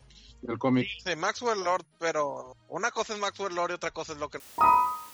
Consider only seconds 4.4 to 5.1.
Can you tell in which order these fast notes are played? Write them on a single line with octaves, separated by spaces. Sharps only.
A#5 D#6 B5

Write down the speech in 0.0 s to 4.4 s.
del cómic. sí, Maxwell Lord, pero una cosa es Maxwell Lord y otra cosa es lo que